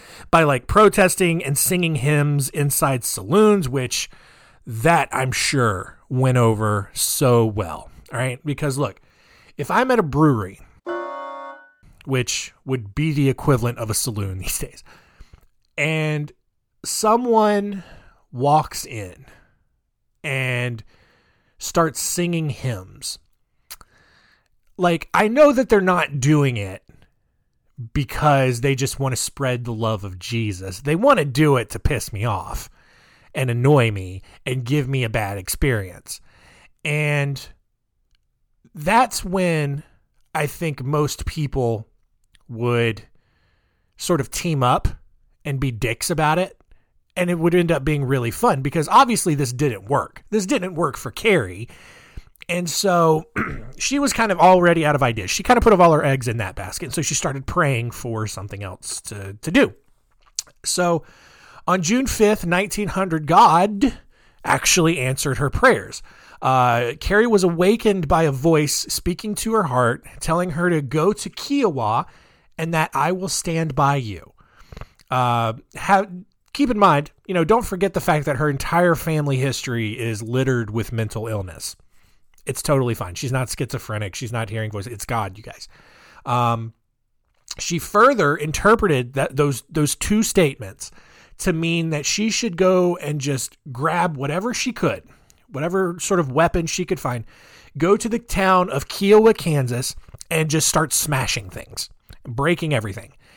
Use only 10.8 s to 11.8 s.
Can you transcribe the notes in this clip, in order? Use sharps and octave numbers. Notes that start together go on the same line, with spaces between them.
C#4 D#4 F4 D5 E5 F5 F#6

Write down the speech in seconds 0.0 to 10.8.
by like protesting and singing hymns inside saloons, which that I'm sure went over so well. All right. Because look, if I'm at a brewery,